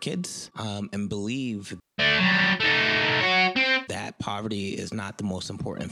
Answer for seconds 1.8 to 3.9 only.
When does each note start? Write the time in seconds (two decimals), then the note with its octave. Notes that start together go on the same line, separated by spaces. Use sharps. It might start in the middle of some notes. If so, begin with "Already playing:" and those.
1.99 A3 D4
2.19 F#3 G3
2.60 A3 D#4
3.20 F#4 C#5
3.56 C4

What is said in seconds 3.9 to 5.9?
that poverty is not the most important